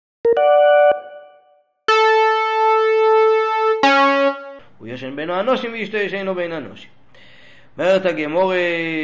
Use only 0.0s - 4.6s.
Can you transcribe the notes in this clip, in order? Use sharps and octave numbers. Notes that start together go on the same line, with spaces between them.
A#4
D5 F#5
A4
C#4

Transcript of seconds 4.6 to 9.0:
הוא ישן בין האנושים וישתה ישנו בין האנושים. אומרת הגמור